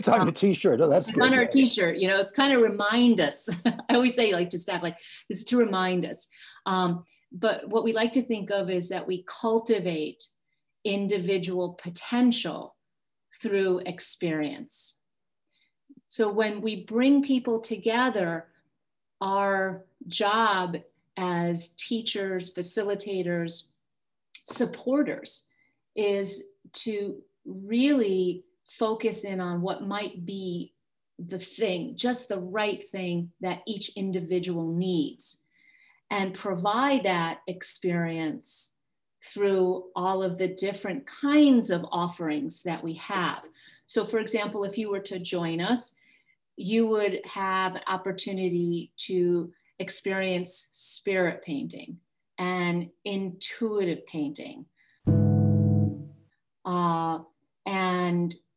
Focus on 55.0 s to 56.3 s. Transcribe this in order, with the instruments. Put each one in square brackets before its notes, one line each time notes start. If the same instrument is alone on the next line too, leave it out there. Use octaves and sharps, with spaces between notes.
[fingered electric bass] G#2 D3 E3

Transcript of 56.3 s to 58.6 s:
uh, and